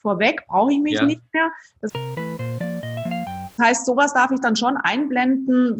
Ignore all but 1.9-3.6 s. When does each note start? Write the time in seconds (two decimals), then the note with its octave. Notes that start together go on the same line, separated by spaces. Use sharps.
1.95 C3 A#4
2.17 E3 A3 B4
2.39 A#2 C5
2.60 F3 A#3 D5
2.83 A#2 D#5
2.97 E5
3.05 F3 A#3
3.11 F5
3.26 F#2 G5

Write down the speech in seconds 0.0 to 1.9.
vorweg, brauche ich mich ja. nicht mehr. Das